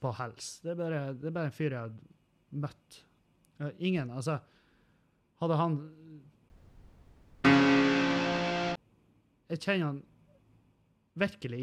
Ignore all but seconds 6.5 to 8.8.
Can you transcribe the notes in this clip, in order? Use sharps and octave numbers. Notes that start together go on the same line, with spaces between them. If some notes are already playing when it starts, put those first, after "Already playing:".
C#3 F3 D4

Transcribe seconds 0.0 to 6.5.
på hels. Det er bare, det er bare en fyr jeg har møtt. Ingen, altså hadde han